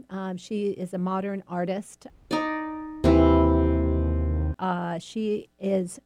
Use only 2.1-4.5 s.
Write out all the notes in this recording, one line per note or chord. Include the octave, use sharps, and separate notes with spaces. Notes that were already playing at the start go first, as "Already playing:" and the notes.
D#4 D5
D#2 C3 E3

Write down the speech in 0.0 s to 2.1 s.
Um, she is a modern artist.